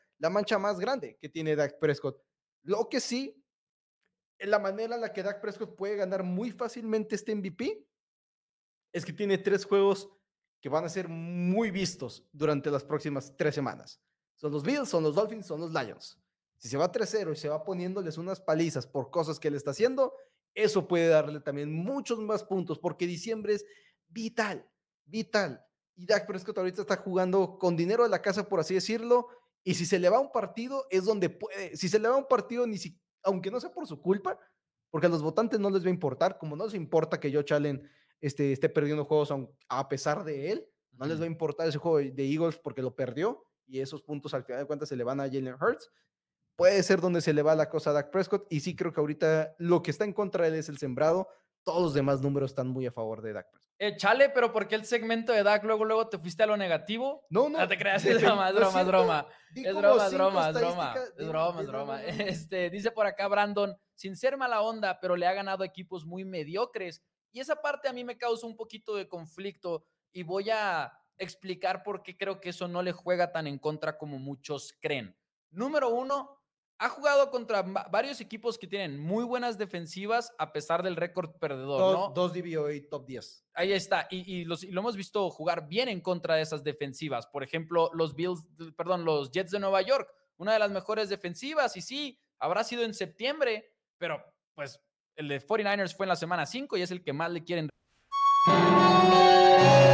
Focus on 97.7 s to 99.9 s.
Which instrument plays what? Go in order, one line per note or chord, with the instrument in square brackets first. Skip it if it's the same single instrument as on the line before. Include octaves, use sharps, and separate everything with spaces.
[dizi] C#6
[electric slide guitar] F3 G3 [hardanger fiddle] D4
[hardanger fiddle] F#4 [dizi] C#6
[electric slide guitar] C#5 [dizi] G5
[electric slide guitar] C3 F#3 [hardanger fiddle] C#5 G#5 [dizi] D5